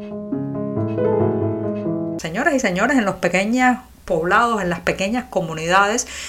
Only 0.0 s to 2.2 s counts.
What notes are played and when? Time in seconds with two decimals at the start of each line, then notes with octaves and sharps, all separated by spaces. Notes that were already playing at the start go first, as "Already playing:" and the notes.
Already playing: G#3
0.11 G#3
0.32 C#3
0.55 G#3
0.76 A2
0.98 G#3 B4
1.04 A4
1.12 G#4
1.20 A2 F#4
1.41 A2
1.63 G#3
1.85 E3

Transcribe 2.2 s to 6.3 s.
Señoras y señores, en los pequeños poblados, en las pequeñas comunidades,